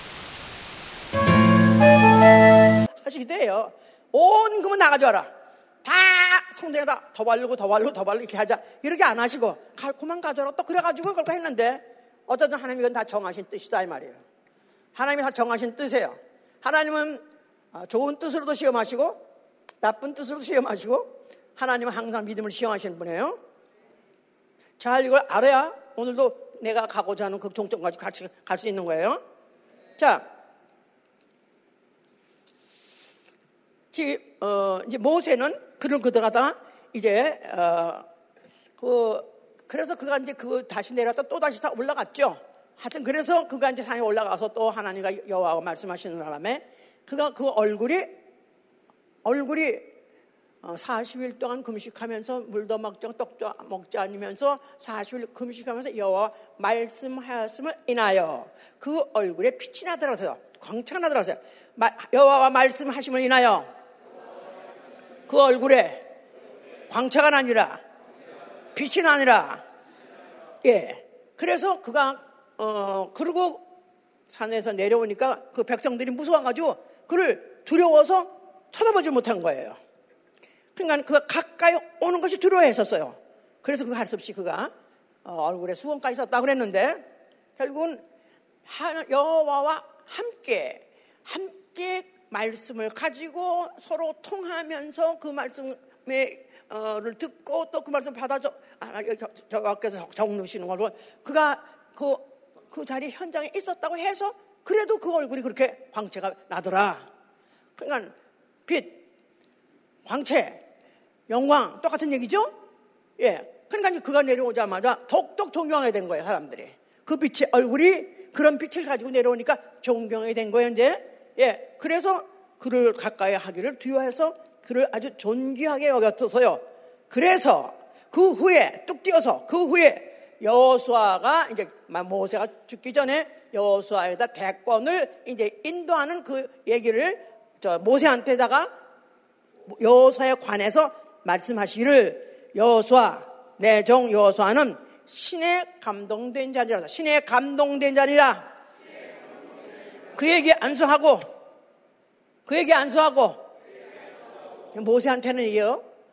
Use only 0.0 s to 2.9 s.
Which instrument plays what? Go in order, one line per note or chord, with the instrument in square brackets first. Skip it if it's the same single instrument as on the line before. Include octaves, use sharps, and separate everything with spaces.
[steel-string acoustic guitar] A2 [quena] C#5
[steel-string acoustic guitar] A2 F3
[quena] D5 [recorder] G#5
[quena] A4
[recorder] E5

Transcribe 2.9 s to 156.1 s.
하시기도 해요. 온 금은 나 가져와라. 다 성전에다 더 바르고 더 바르고 더 바르고 이렇게 하자. 이렇게 안 하시고 가, 그만 가져와라. 또 그래가지고 그렇게 했는데 어쩌든 하나님이 이건 다 정하신 뜻이다 이 말이에요. 하나님이 다 정하신 뜻이에요. 하나님은 아, 좋은 뜻으로도 시험하시고 나쁜 뜻으로도 시험하시고 하나님은 항상 믿음을 시험하시는 분이에요. 잘 이걸 알아야 오늘도 내가 가고자 하는 그 종점까지 같이 갈 수 있는 거예요. 자, 지, 어, 이제 모세는 그를 그들하다 이제 어, 그 그래서 그가 이제 그 다시 내려왔다 또 다시 다 올라갔죠. 하여튼 그래서 그가 이제 산에 올라가서 또 하나님과 여호와가 말씀하시는 바람에 그가 그 얼굴이 얼굴이 40일 어, 동안 금식하면서 물도 먹지 떡도 먹지 않으면서 40일 금식하면서 여호와 말씀하였음을 인하여 그 얼굴에 빛이 나더라서요. 광채가 나더라서요. 여호와와 말씀하심을 인하여 그 얼굴에 광채가 나니라 빛이 나니라 예. 그래서 그가 어 그리고 산에서 내려오니까 그 백성들이 무서워가지고 그를 두려워서 쳐다보지 못한 거예요. 그러니까 그가 가까이 오는 것이 두려워했었어요. 그래서 그할수 없이 그가 어, 얼굴에 수건까지 썼다 그랬는데 결국은 여호와와 함께 함께 말씀을 가지고 서로 통하면서 그 말씀을 듣고 또 그 말씀 받아줘 아, 저께서 적누시는 걸로 그가 그, 그 자리 현장에 있었다고 해서 그래도 그 얼굴이 그렇게 광채가 나더라. 그러니까 빛, 광채, 영광 똑같은 얘기죠? 예. 그러니까 그가 내려오자마자 더욱더 존경하게 된 거예요, 사람들이. 그 빛의 얼굴이 그런 빛을 가지고 내려오니까 존경하게 된 거예요, 이제. 예. 그래서 그를 가까이 하기를 두려워해서 그를 아주 존귀하게 여겼어서요. 그래서 그 후에 뚝 뛰어서 그 후에 여호수아가 이제 모세가 죽기 전에 여호수아에다 백권을 이제 인도하는 그 얘기를 저 모세한테다가 여호수아에 관해서 말씀하시기를 여호수아 내 종 여호수아는 신의 감동된 자니라 신의 감동된 자니라 그에게 안수하고 그에게 안수하고 모세한테는 이요